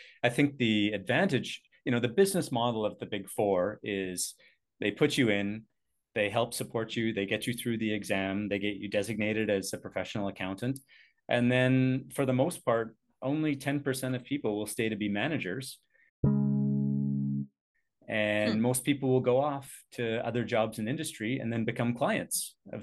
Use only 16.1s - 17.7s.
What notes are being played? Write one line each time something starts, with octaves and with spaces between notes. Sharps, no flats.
C#3 G#3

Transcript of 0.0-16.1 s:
i think the advantage you know the business model of the big four is they put you in they help support you they get you through the exam they get you designated as a professional accountant and then for the most part only 10% of people will stay to be managers